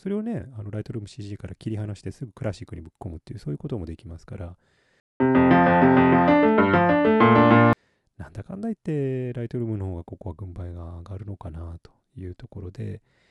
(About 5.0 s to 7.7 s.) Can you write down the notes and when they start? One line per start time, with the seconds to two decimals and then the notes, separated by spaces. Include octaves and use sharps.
5.20 C3
5.35 F2
5.51 F3
5.66 F2
5.82 C3
5.97 F2
6.12 F3
6.28 D4
6.43 A3
6.58 G2
6.73 F3
6.89 D4
7.05 A3
7.20 A#2
7.35 D4
7.51 A#2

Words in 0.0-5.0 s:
それをね、あのライトルーム CG から切り離してすぐクラシックにぶっ込むっていう、そういうこともできますから、